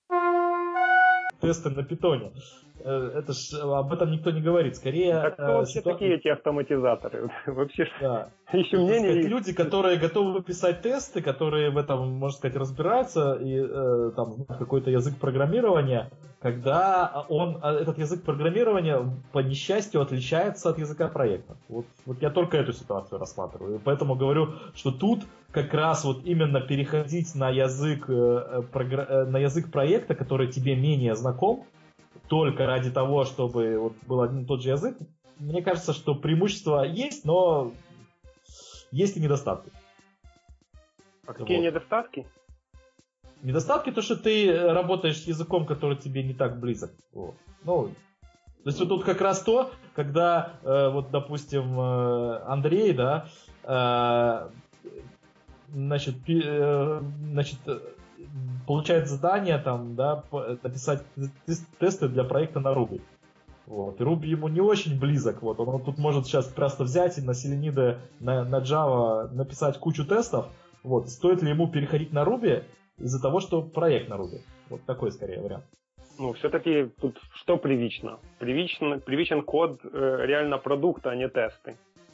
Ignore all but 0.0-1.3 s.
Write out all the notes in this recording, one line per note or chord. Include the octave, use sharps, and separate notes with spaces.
F4
F#5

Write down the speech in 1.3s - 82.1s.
тесты на питоне. Э, это ж об этом никто не говорит. Скорее. А кто вообще ситуация... такие эти автоматизаторы? Вообще да. еще мнение. Сказать, люди, которые готовы писать тесты, которые в этом, можно сказать, разбираются и э, там какой-то язык программирования, когда он этот язык программирования по несчастью отличается от языка проекта. Вот, вот я только эту ситуацию рассматриваю. Поэтому говорю, что тут как раз вот именно переходить на язык, э, програ... на язык проекта, который тебе менее знаком, только ради того, чтобы вот был один и тот же язык, мне кажется, что преимущества есть, но есть и недостатки. А какие вот. недостатки? Недостатки то, что ты работаешь с языком, который тебе не так близок. Вот. Ну, То есть вот тут как раз то, когда, э, вот, допустим, э, Андрей, да, э, значит, э, значит, получает задание там, да, написать тесты для проекта на Ruby. Вот. И Ruby ему не очень близок. Вот. Он тут может сейчас просто взять и на Selenium, на, на Java написать кучу тестов. Вот. Стоит ли ему переходить на Ruby из-за того, что проект на Ruby? Вот такой скорее вариант. Ну, все-таки тут что привично? Привичен, привичен код э, реально продукта, а не тесты.